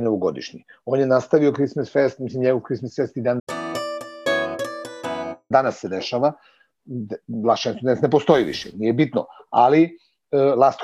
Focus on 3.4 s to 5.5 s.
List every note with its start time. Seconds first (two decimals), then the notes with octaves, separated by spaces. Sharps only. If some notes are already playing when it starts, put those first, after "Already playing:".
3.48 F#2 E3 B3 D5
3.75 D5
4.01 D5
4.26 F#2 E3 B3 C#5
4.59 C#5
4.64 D5
4.85 B4
5.03 F#2 E3 B3 B4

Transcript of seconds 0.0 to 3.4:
novogodišnji. On je nastavio Christmas Fest, mislim, njegov Christmas Fest i dan